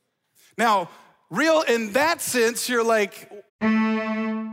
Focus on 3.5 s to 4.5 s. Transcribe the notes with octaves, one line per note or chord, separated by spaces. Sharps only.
A3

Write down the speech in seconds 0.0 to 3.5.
Now, real in that sense, you're like,